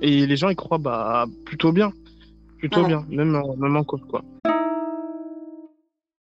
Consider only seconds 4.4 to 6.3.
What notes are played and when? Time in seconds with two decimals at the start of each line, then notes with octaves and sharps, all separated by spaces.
4.45 D#4 E4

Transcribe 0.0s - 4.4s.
Et les gens y croient bah, plutôt bien. Plutôt bien, même même en couple, quoi